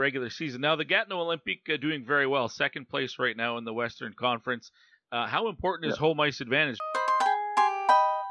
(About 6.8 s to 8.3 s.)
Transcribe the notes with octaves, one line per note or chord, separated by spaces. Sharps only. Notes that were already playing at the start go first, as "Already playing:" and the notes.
Already playing: D#5
C5 B5
C6
G5 B5
G#4
G4 G#5 C6
D#5 G5 B5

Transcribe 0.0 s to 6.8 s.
regular season. Now, the Gatineau Olympique uh, doing very well, second place right now in the Western Conference. Uh, how important is home ice advantage?